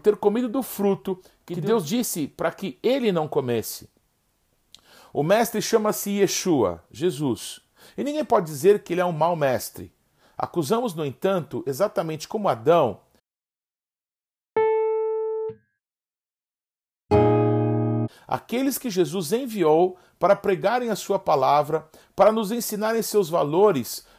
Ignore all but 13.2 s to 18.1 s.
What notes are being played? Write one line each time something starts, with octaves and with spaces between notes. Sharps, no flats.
A4
A#2 D#4 G#4